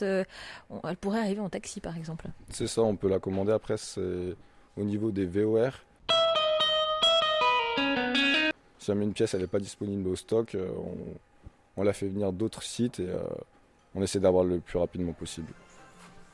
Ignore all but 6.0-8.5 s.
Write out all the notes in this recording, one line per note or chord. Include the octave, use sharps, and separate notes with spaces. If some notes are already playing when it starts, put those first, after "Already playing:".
E5
D#5
D#5
E5
D#5
B4
A#4
C#4
B3
C#4
D#4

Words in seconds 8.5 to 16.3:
Si jamais une pièce n'est pas disponible au stock, on, la fait venir d'autres sites et on essaie d'avoir le plus rapidement possible.